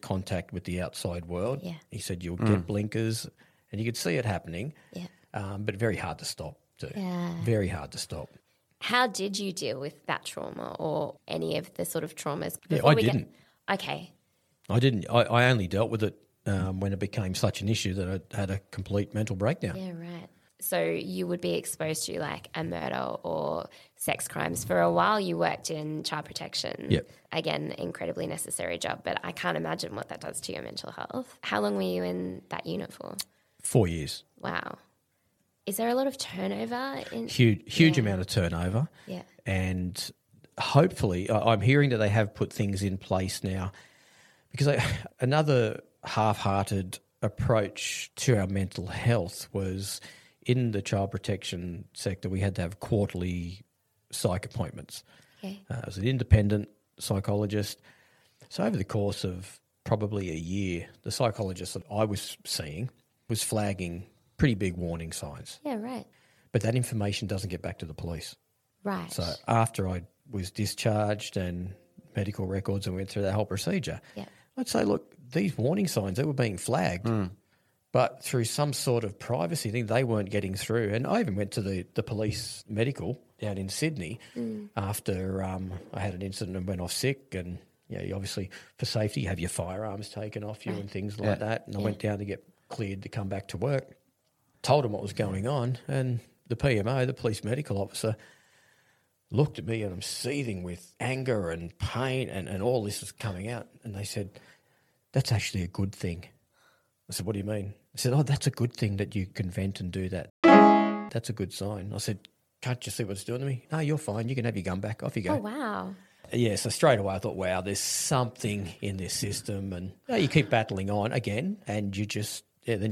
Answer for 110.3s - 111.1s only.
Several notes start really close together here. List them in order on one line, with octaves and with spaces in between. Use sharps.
E4 C#4 G#3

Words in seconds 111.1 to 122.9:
That's a good sign. I said, Can't you see what it's doing to me? No, you're fine. You can have your gun back. Off you go. Oh, wow. Yeah, so straight away I thought, wow, there's something in this system, and you, know, you keep battling on again, and you just yeah, then